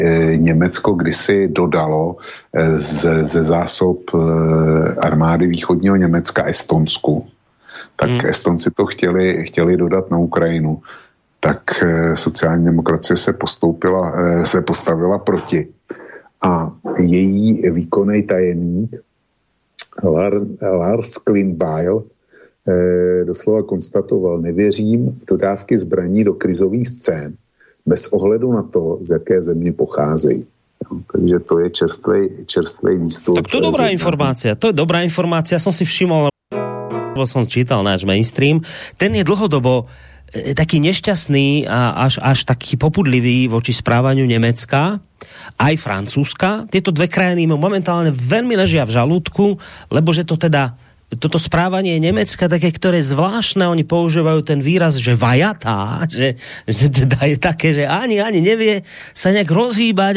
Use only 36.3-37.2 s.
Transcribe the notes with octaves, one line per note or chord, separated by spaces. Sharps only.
B2 G#3 B3 E4
A#2 A#3 E4